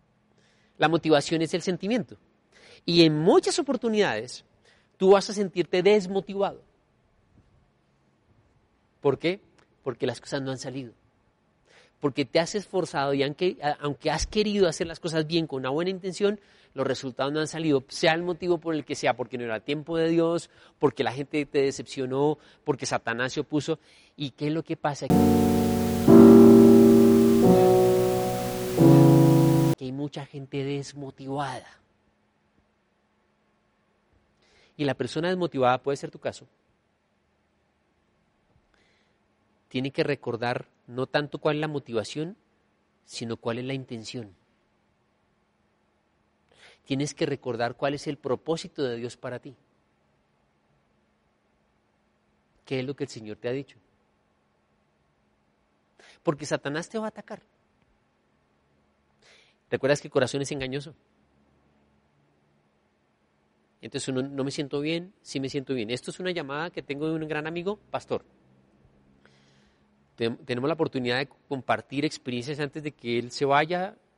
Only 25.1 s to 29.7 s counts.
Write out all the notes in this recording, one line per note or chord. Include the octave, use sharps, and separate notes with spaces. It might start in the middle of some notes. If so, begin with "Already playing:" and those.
Already playing: F#2 D3 A#3
A#2 G3 C#4 E4
B2 F#3 B3
C#3 E3 B3